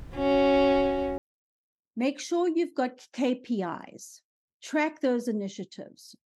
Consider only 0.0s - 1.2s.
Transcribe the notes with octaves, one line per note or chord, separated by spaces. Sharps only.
C#4 F#4